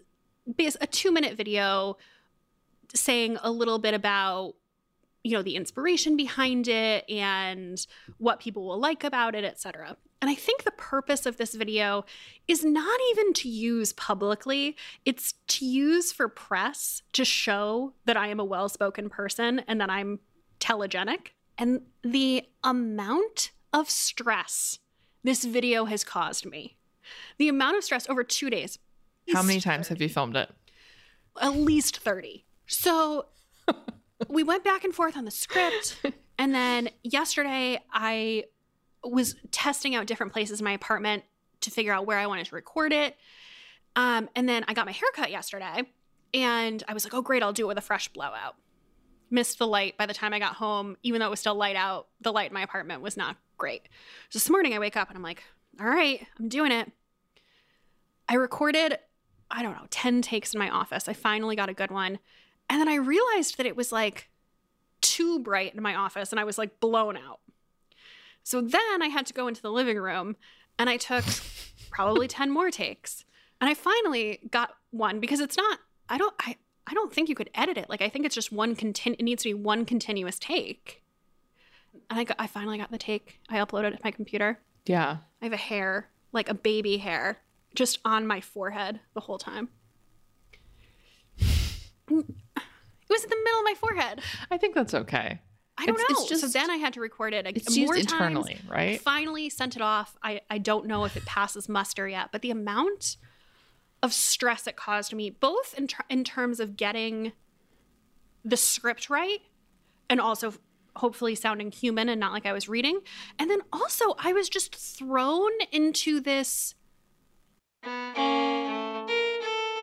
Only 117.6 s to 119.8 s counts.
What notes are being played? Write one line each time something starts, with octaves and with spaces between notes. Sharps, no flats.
B3
A#3 C#4
A3
A#4
A4